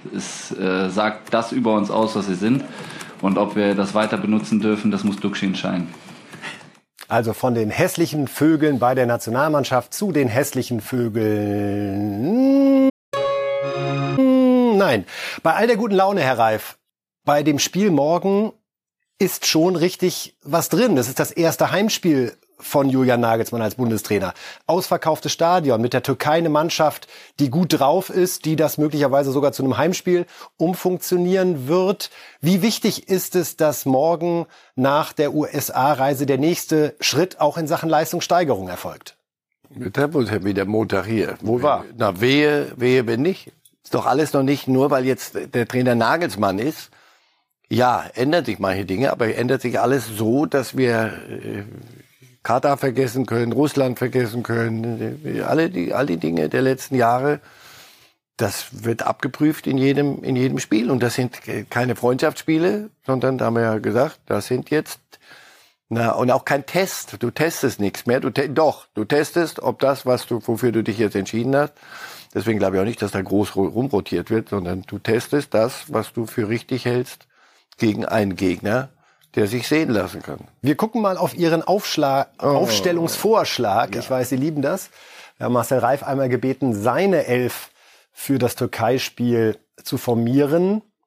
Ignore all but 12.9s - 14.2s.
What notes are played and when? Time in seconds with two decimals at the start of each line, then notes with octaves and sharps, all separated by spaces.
13.13 G#4 C#5
13.59 C#3 F4 D#6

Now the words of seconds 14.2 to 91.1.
Nein, bei all der guten Laune, Herr Reif, bei dem Spiel morgen ist schon richtig was drin. Das ist das erste Heimspiel von Julian Nagelsmann als Bundestrainer. Ausverkauftes Stadion mit der Türkei eine Mannschaft, die gut drauf ist, die das möglicherweise sogar zu einem Heimspiel umfunktionieren wird. Wie wichtig ist es, dass morgen nach der USA-Reise der nächste Schritt auch in Sachen Leistungssteigerung erfolgt? Da muss ja wieder Montag hier. Wo war? Na, wehe, wehe, wenn nicht. Ist doch alles noch nicht nur, weil jetzt der Trainer Nagelsmann ist ja, ändern sich manche Dinge, aber ändert sich alles so, dass wir äh, Katar vergessen können, Russland vergessen können, äh, alle die, all die Dinge der letzten Jahre. Das wird abgeprüft in jedem, in jedem Spiel. Und das sind keine Freundschaftsspiele, sondern, da haben wir ja gesagt, das sind jetzt, na, und auch kein Test. Du testest nichts mehr. Du te doch, du testest, ob das, was du, wofür du dich jetzt entschieden hast, deswegen glaube ich auch nicht, dass da groß rumrotiert wird, sondern du testest das, was du für richtig hältst, gegen einen Gegner, der sich sehen lassen kann. Wir gucken mal auf Ihren Aufschlag, oh. Aufstellungsvorschlag. Ja. Ich weiß, Sie lieben das. Wir haben Marcel Reif einmal gebeten, seine Elf für das Türkei-Spiel zu formieren.